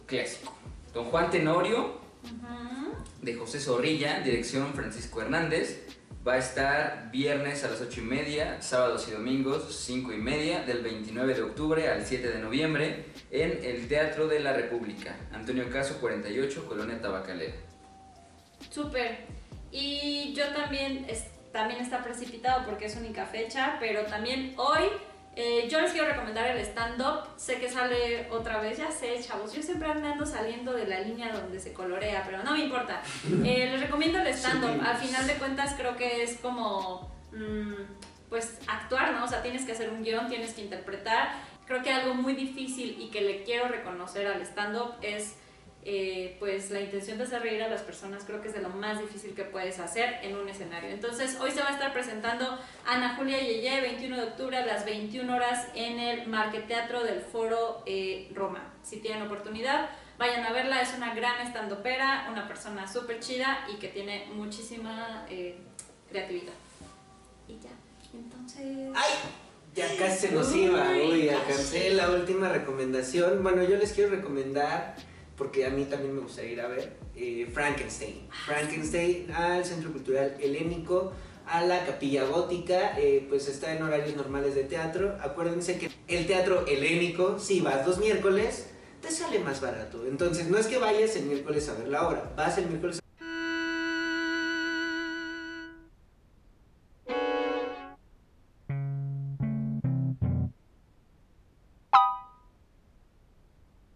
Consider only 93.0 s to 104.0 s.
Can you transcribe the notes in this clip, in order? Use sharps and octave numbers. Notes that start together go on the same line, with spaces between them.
E4 F#6
C#4 D4 F#4 G#4 A#4 B4
C#3
C#3 A3
C3 E3 C4
F2 B2 D3 G3
G5 B5 D#6